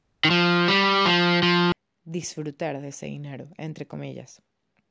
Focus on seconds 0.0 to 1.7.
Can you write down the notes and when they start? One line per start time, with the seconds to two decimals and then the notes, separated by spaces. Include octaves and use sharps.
0.25 D#3
0.30 F3
0.68 G3
1.06 F3
1.43 F3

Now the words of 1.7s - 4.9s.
disfrutar de ese dinero, entre comillas.